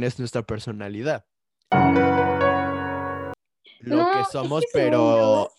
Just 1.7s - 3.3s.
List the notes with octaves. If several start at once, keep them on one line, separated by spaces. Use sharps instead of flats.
F#2 C#3 E3 F#5
B4
B4
C#5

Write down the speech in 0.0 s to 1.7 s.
es nuestra personalidad.